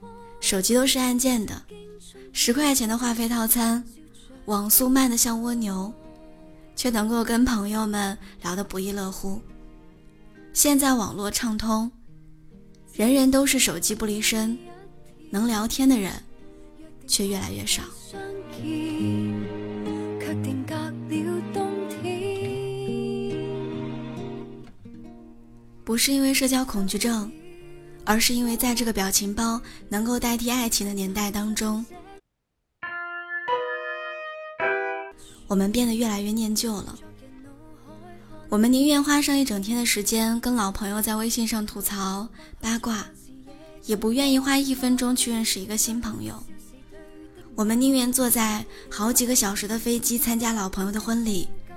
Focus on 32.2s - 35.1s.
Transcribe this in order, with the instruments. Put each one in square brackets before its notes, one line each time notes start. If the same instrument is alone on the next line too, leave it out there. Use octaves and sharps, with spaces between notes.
[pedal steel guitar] F4
[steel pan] B4 B5 [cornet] D#5
[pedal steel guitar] E4 G5 [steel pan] G4 E5 [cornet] B4